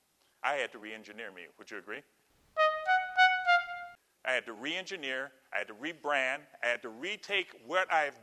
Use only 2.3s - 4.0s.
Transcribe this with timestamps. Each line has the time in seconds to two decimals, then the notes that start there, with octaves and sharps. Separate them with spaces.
2.58 D#5
2.88 F#5
3.17 F#5
3.47 F5